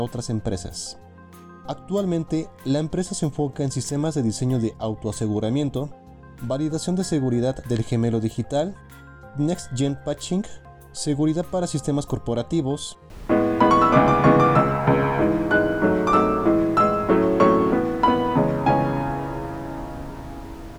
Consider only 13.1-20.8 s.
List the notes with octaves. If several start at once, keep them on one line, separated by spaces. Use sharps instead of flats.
A2 G#3 B3
A2 G#3 B3 B5
C#6
E6
D2 C#3 E3 G#3 B3 D6
D6
D2 C#3 E3 G#3 B3 C#6
D6
C#2 C#3 G#3 E6
C#2 C#3 G#3
G#2 E3 G#3
G#2 E3 G#3 F#6
G#2 F#3 A3
D6
G#2 F#3 A3 E6
A2 E3 G#3
A2 E3 G#3 E6
A2 F#3 A3 C#4
A2 F#3 A3 C#4 C#6
A2 E3 B3
A2 E3 B3 B5
E2 C#3 G#3 C#4
E2 C#3 G#3 C#4 G#5